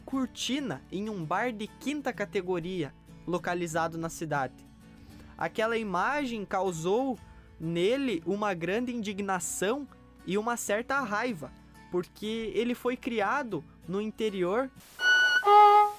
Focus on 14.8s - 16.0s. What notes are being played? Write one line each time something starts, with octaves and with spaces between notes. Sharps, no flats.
F#6
G#4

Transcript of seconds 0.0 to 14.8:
cortina em um bar de quinta categoria localizado na cidade. Aquela imagem causou nele uma grande indignação e uma certa raiva, porque ele foi criado no interior